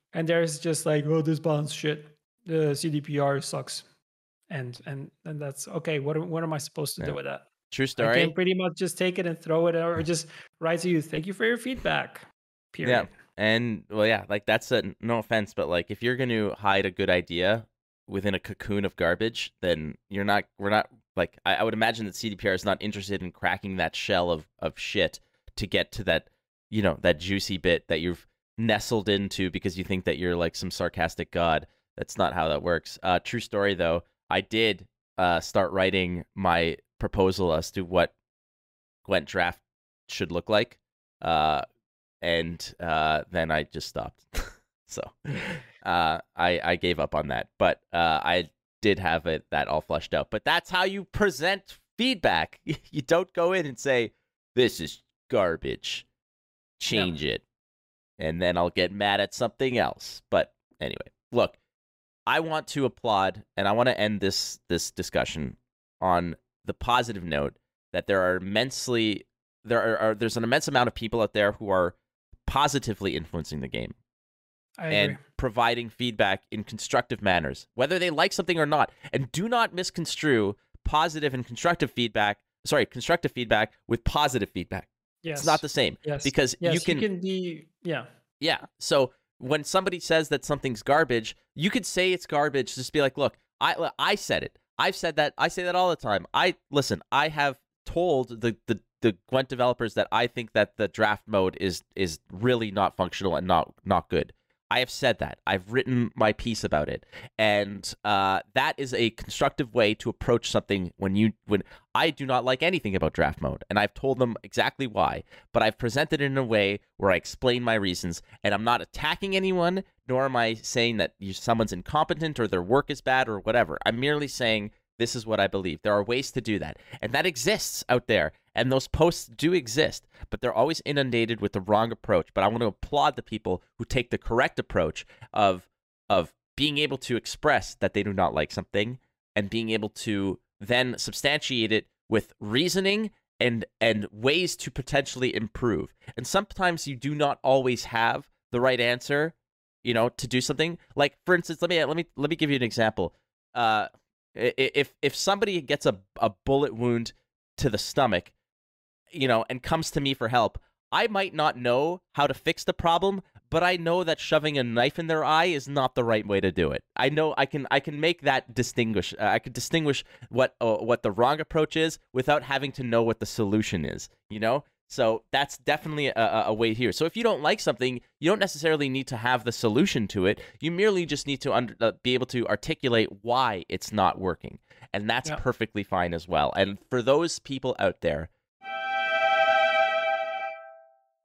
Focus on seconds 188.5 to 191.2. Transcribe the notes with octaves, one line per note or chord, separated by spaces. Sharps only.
E5 G5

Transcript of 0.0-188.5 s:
And there's just like oh this balance shit. The cdpr sucks. And and and that's okay what am- what am i supposed to Yeah. do with that true i story. can pretty much just take it and throw it or just write to you thank you for your feedback period Yeah. And well, yeah, like that's a no offense, but like if you're going to hide a good idea within a cocoon of garbage, then you're not. We're not like I, I would imagine that CDPR is not interested in cracking that shell of of shit to get to that you know that juicy bit that you've nestled into because you think that you're like some sarcastic god. That's not how that works. Uh, true story though, I did uh, start writing my proposal as to what Gwent draft should look like. Uh, and uh, then I just stopped. so uh, I I gave up on that, but uh, I did have it that all flushed out. But that's how you present feedback. you don't go in and say this is garbage, change it, and then I'll get mad at something else. But anyway, look, I want to applaud and I want to end this this discussion on the positive note that there are immensely there are, are there's an immense amount of people out there who are positively influencing the game and providing feedback in constructive manners, whether they like something or not. And do not misconstrue positive and constructive feedback. Sorry, constructive feedback with positive feedback. Yes. It's not the same yes. because yes, you can, be yeah. yeah. So when somebody says that something's garbage, you could say it's garbage. Just be like, look, I I said it. I've said that. I say that all the time. I listen. I have told the the the Gwent developers that I think that the draft mode is is really not functional and not not good. I have said that. I've written my piece about it, and uh, that is a constructive way to approach something when you when I do not like anything about draft mode, and I've told them exactly why. But I've presented it in a way where I explain my reasons, and I'm not attacking anyone, nor am I saying that someone's incompetent or their work is bad or whatever. I'm merely saying this is what I believe. There are ways to do that, and that exists out there. And those posts do exist, but they're always inundated with the wrong approach. But I want to applaud the people who take the correct approach of of being able to express that they do not like something and being able to then substantiate it with reasoning and and ways to potentially improve. And sometimes you do not always have the right answer, you know, to do something. Like for instance, let me let me let me give you an example. Uh if if somebody gets a, a bullet wound to the stomach you know, and comes to me for help, I might not know how to fix the problem, but I know that shoving a knife in their eye is not the right way to do it. I know I can I can make that distinguish. Uh, I could distinguish what uh, what the wrong approach is without having to know what the solution is. You know, so that's definitely a, a way here. So if you don't like something, you don't necessarily need to have the solution to it. You merely just need to under, uh, be able to articulate why it's not working, and that's Yeah. perfectly fine as well. And for those people out there